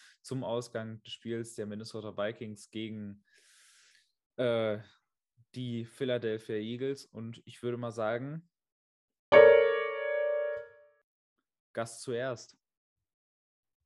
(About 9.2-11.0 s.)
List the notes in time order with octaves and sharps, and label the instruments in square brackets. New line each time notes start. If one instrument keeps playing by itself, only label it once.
[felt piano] A4 A#4 C#5 D5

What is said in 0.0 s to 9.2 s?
zum Ausgang des Spiels der Minnesota Vikings gegen äh, die Philadelphia Eagles. Und ich würde mal sagen,